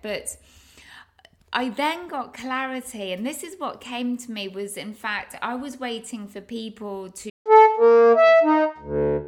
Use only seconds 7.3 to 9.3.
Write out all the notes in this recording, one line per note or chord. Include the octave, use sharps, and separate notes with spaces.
A4
A#3
E5
D#4
D2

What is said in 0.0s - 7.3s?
But I then got clarity, and this is what came to me was in fact, I was waiting for people to,